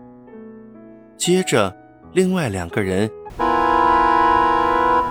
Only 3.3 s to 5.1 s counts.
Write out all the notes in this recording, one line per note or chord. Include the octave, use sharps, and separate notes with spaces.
B3 E4 F4 A#4 B4 G#5